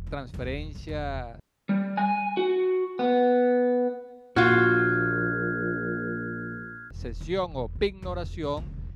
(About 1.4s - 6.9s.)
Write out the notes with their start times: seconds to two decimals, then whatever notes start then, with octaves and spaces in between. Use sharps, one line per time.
1.69 G3
1.97 G#5
2.37 F#4
2.99 B3
4.36 A#1 A#2 F4 F#4 F6 F#6 G#6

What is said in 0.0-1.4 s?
transferencia,